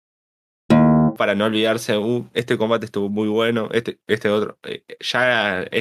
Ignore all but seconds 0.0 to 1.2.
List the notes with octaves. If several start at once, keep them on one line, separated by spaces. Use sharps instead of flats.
D#2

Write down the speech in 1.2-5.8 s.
Para no olvidarse, uh, este combate estuvo muy bueno, este, este otro. Eh, ya